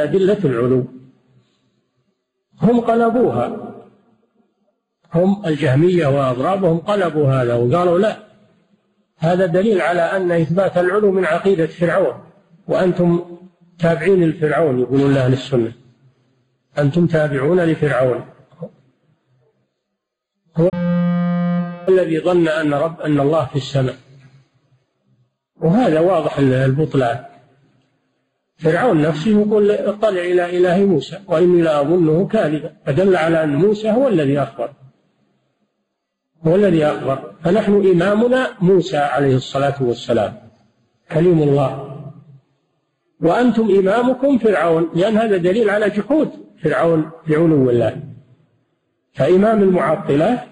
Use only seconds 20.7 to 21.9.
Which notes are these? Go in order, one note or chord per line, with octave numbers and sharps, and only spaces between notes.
F3